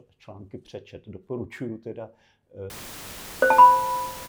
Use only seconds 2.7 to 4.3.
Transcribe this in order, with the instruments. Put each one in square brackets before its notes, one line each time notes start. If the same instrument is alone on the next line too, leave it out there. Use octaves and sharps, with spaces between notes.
[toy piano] C5
A5
B5